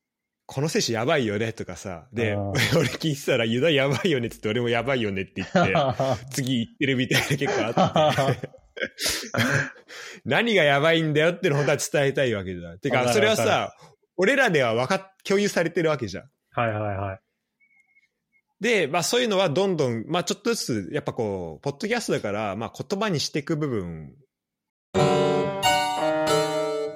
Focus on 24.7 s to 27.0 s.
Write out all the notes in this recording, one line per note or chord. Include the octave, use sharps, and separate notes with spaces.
F#2 D3 G3
D4 F#5 A#5
D#3
D4 A4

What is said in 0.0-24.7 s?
この選手やばいよねとかさ、で、俺聞いてたら、ユダやばいよねって言って、俺もやばいよねって言って、次行ってるみたいな結構あって、何がやばいんだよってのを本当は伝えたいわけじゃん。てか、それはわさ、俺らでは分かっ、共有されてるわけじゃん。はいはいはい。で、まあそういうのはどんどん、まあちょっとずつ、やっぱこう、ポッドキャストだから、まあ言葉にしていく部分